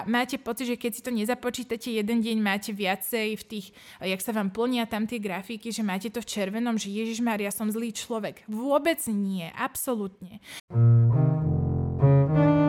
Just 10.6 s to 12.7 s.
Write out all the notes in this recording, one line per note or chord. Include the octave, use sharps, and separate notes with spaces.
A#2
C3 D#3
F1
C#3
D#3 D4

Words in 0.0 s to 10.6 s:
máte pocit, že keď si to nezapočítate jeden deň, máte viacej v tých, jak sa vám plnia tam tie grafiky, že máte to v červenom, že Ježiš ja som zlý človek. Vôbec nie, absolútne.